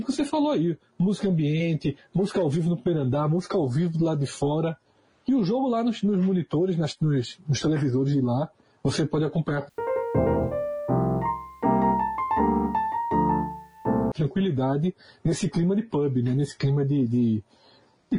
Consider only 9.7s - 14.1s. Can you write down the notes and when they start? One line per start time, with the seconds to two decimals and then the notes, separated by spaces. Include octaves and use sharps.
9.78 A#4
9.87 C5
9.96 A#4
10.15 E1 D2 C3 E3 C5
10.26 A#4
10.33 C5
10.51 D5
10.88 C2 C3 F3
11.21 A#5
11.25 C6
11.63 C2 C3 G3 A#3 A#5
11.82 A#5
11.99 A5
12.18 C6
12.31 A5
12.36 D2 D3 G3 A#3 A#5
12.75 A5
12.92 A#5
13.11 D2 D3 F3 A#5
13.29 A5
13.85 C2 A#2 A3 C4 A5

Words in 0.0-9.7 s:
que você falou aí. Música ambiente, música ao vivo no Perandá, música ao vivo do lado de fora. E o jogo lá nos, nos monitores, nas, nos, nos televisores de lá, você pode acompanhar com